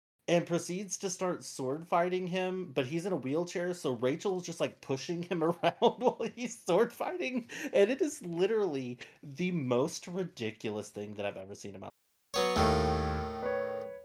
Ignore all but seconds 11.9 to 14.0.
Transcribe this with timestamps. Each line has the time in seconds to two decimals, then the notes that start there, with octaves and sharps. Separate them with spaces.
12.34 F#3 B3 C#5
12.56 D#2 A2 D#3 A3
13.43 B4 C#5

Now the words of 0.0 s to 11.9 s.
and proceeds to start sword fighting him. But he's in a wheelchair, so Rachel's just like pushing him around while he's sword fighting, and it is literally the most ridiculous thing that I've ever seen in my